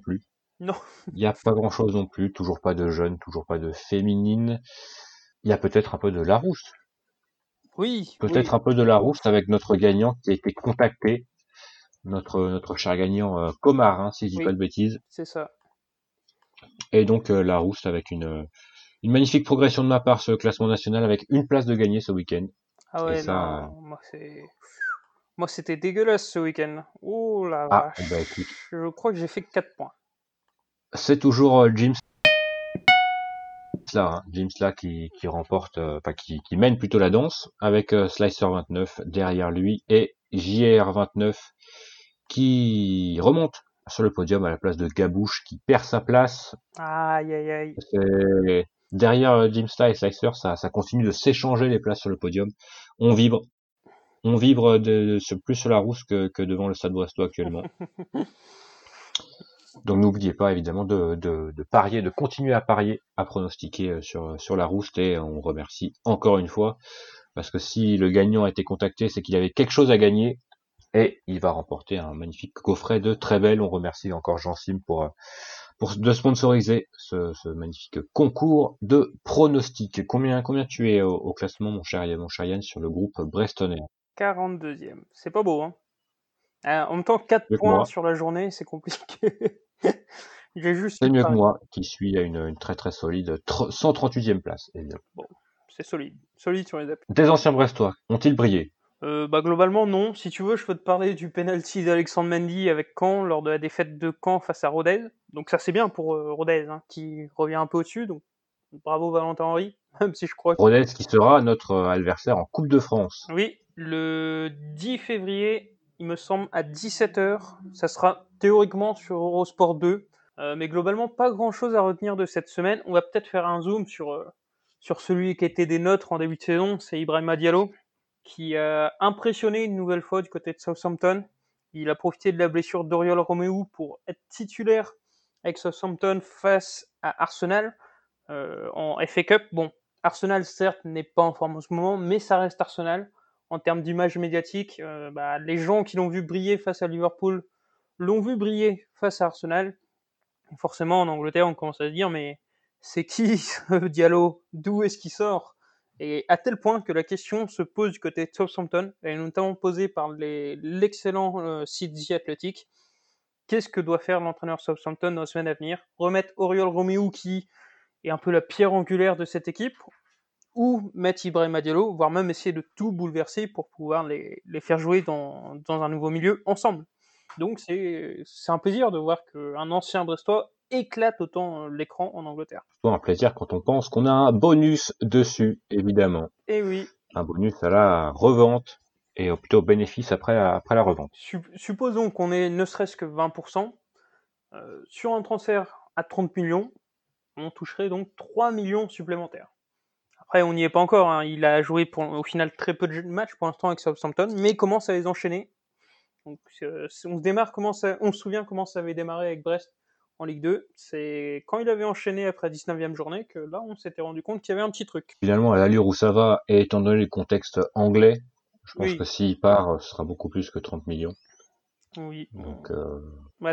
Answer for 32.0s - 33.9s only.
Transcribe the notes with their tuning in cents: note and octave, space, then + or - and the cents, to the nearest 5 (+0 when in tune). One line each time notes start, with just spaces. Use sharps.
D#5 -15
F#5 -15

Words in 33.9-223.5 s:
là, hein. James là qui, qui remporte, euh, enfin qui, qui mène plutôt la danse avec euh, Slicer 29 derrière lui et JR 29 qui remonte sur le podium à la place de Gabouche qui perd sa place. Aïe aïe aïe. C'est derrière euh, là et Slicer, ça, ça continue de s'échanger les places sur le podium. On vibre, on vibre de, plus sur la rousse que, que devant le Stade Brestois actuellement. Donc n'oubliez pas évidemment de, de, de parier, de continuer à parier, à pronostiquer euh, sur, sur la rouste et on remercie encore une fois parce que si le gagnant a été contacté, c'est qu'il avait quelque chose à gagner et il va remporter un magnifique coffret de très belle. On remercie encore Jean Sim pour, euh, pour de sponsoriser ce, ce magnifique concours de pronostics. Combien, combien tu es au, au classement, mon cher, Yann- mon cher Yann, sur le groupe Brestonner 42e. C'est pas beau, hein. Euh, en même temps, 4 Mieux que points sur la journée, c'est compliqué. j'ai juste. C'est mieux que moi, qui suis à une, une très très solide tr- 138e place. évidemment. C'est solide. Solide sur les appuis. Des anciens Brestois ont-ils brillé? Euh, bah, globalement, non. Si tu veux, je peux te parler du penalty d'Alexandre Mendy avec Caen lors de la défaite de Caen face à Rodez. Donc, ça, c'est bien pour euh, Rodez, hein, qui revient un peu au-dessus. Donc, bravo Valentin Henry, même si je crois que. Rodez qui sera notre euh, adversaire en Coupe de France. Oui, le 10 février, il me semble, à 17h, ça sera théoriquement sur Eurosport 2. mais globalement, pas grand-chose à retenir de cette semaine. On va peut-être faire un zoom sur, sur celui qui était des nôtres en début de saison, c'est Ibrahim Diallo, qui a impressionné une nouvelle fois du côté de Southampton. Il a profité de la blessure d'Oriol Romeu pour être titulaire avec Southampton face à Arsenal en FA Cup. Bon, Arsenal certes n'est pas en forme en ce moment, mais ça reste Arsenal en termes d'image médiatique. bah, les gens qui l'ont vu briller face à Liverpool l'ont vu briller face à Arsenal. forcément, en Angleterre, on commence à se dire, mais c'est qui ce Diallo? D'où est-ce qu'il sort? Et à tel point que la question se pose du côté de Southampton, elle est notamment posée par l'excellent euh, The Athletic. Qu'est-ce que doit faire l'entraîneur Southampton dans la semaine à venir? Remettre Oriol Romeu qui est un peu la pierre angulaire de cette équipe? Ou mettre Ibrahim Diallo, voire même essayer de tout bouleverser pour pouvoir les, faire jouer dans, dans un nouveau milieu ensemble? Donc c'est un plaisir de voir qu'un ancien Brestois éclate autant euh, l'écran en Angleterre. C'est un plaisir quand on pense qu'on a un bonus dessus, évidemment. Et eh oui. Un bonus à la revente et plutôt bénéfice après, après la revente. supposons qu'on ait ne serait-ce que 20%. Euh, sur un transfert à 30 millions, on toucherait donc 3 millions supplémentaires. Après, on n'y est pas encore. Hein. Il a joué pour, au final très peu de matchs pour l'instant avec Southampton, mais commence à les enchaîner? Donc, euh, on se démarre comment ça, on se souvient comment ça avait démarré avec Brest en Ligue 2. C'est quand il avait enchaîné après la 19e journée que là, on s'était rendu compte qu'il y avait un petit truc. Finalement, à l'allure où ça va, et étant donné le contexte anglais, je pense que s'il part, ce sera beaucoup plus que 30 millions. Oui. Donc, euh... bah,